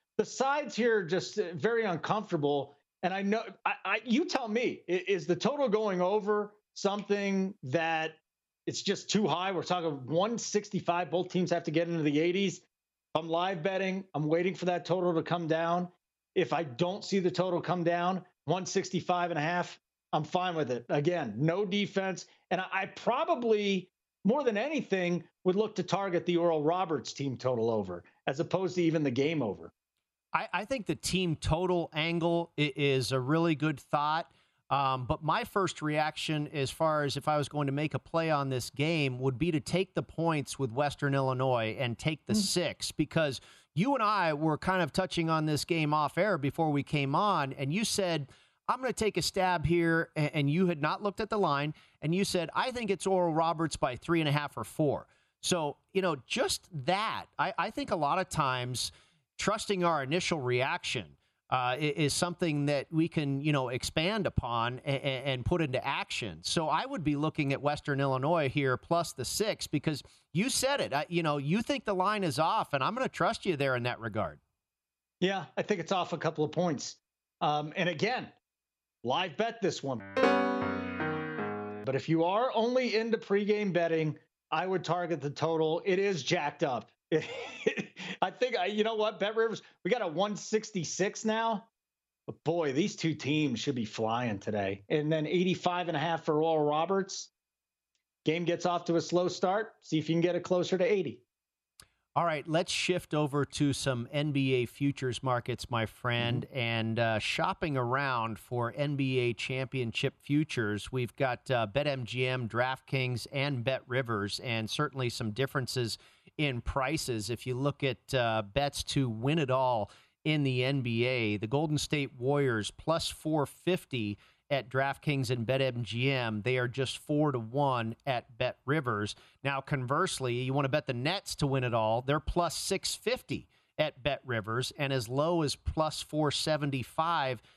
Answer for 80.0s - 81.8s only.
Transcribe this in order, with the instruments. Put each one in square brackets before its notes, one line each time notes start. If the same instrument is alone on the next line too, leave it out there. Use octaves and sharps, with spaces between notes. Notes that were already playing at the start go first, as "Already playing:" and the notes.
Already playing: [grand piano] G2
C4
G3 B3 C#4
F#2
D#3
G#2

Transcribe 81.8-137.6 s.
But if you are only into pregame betting, I would target the total. It is jacked up. I think I, you know what, Bet Rivers, we got a 166 now. But boy, these two teams should be flying today. And then 85 and a half for Oral Roberts. Game gets off to a slow start. See if you can get it closer to 80. All right, let's shift over to some NBA futures markets, my friend, mm-hmm. and uh, shopping around for NBA championship futures. We've got uh, BetMGM, DraftKings, and Bet Rivers, and certainly some differences in prices. If you look at uh, bets to win it all in the NBA, the Golden State Warriors plus 450 at DraftKings and BetMGM. They are just four to one at Bet Rivers. Now, conversely, you want to bet the Nets to win it all. They're plus six fifty at Bet Rivers and as low as plus four seventy five